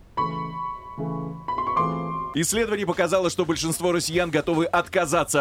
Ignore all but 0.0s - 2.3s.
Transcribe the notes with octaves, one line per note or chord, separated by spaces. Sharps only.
C#3 E3 A3 B5 C#6
C#3 E3 A3
B5
C6
C#6
E3 A3 C4 F4 G#4 C6 D6